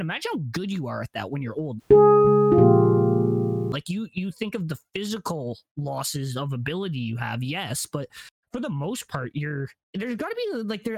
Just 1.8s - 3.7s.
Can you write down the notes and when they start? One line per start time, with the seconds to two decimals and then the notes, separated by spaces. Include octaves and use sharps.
1.90 C#3 G#3 G#4
2.24 C#3 G#3
2.52 F4
2.58 A#2 F3 A#3 G4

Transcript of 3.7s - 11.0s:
Like you you think of the physical losses of ability you have, yes, but for the most part, you're there's got to be like there.